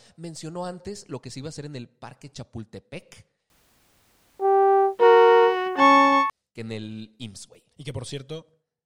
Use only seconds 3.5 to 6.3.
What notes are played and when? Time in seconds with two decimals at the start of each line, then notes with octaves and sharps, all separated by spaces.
4.42 G4
5.00 F#4 A#4
5.78 C#4 A5 C#6